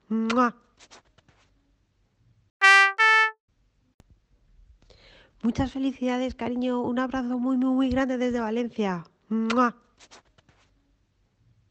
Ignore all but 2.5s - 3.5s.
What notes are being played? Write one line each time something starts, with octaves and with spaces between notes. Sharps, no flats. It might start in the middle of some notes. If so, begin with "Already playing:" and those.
G4
A4